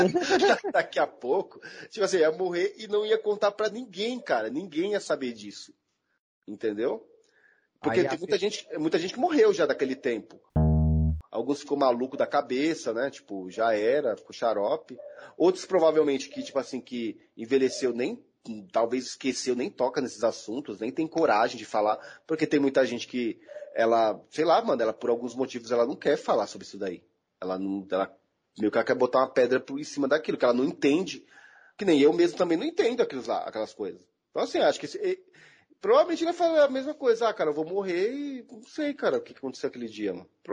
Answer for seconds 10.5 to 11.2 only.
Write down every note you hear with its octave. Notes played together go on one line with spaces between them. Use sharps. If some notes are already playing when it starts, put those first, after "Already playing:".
D#2